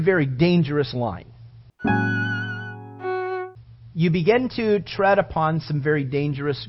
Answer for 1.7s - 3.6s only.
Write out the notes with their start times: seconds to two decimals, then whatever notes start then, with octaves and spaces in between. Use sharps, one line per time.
1.84 A2 C#3 F#3 G#3 A#3 G#5 F#6
3.01 F#4